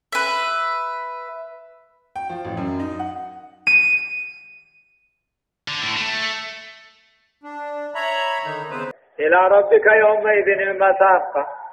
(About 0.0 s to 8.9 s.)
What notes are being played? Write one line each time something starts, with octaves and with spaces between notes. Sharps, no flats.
B4 E5
G5
F3
A1
F#2
D#4
F#5
D#7
D3
A2
A3
D4
C#5 E5 A#5 B5
D3 D#3 D#4
C#3 B3 C4 B4 C5